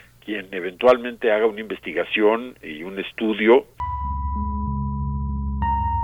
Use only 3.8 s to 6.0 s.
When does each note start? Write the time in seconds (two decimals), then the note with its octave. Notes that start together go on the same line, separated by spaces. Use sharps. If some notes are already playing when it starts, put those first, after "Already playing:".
Already playing: C#2 B5
4.04 C#2
4.36 G#3
4.67 C#3
4.99 C#2
5.30 C#2
5.62 F#2 A#5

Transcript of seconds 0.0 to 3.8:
quien eventualmente haga una investigación y un estudio